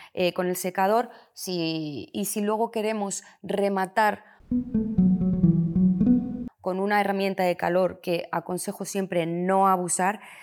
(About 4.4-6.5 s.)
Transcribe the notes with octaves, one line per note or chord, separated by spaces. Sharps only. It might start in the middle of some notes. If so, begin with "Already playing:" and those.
B3
A3
F#3
F#3
F#3
E3
F#3
A3
B3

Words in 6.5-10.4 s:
con una herramienta de calor que aconsejo siempre no abusar,